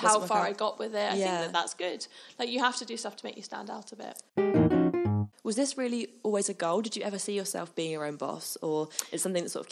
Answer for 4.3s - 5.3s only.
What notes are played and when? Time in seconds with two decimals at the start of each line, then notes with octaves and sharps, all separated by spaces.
4.37 G#3 G4
4.54 E2 A2 D3 E3 A#3 D#4
4.70 F3 C#4 D#4 F#4
4.94 F4
5.05 G#2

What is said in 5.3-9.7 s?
Was this really always a goal? Did you ever see yourself being your own boss, or is something that sort of